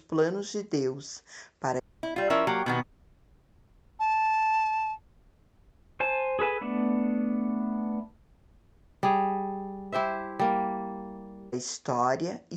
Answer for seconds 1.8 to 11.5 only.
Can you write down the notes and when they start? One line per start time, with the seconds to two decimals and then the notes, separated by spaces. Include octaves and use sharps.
2.03 E4
2.16 G3 F4
2.30 F3 C#4 E4 A#4 E5
2.47 F#3 A#3 G4
2.66 B2 D#3 B3
4.00 A5
6.00 C5 G#5 A5
6.39 G#4 A4 B4 G#5
6.61 A3 B3 D4
9.03 G3 G#4
9.92 E4 G4 C5 E5
10.39 G3 A#3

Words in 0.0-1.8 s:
planos de Deus para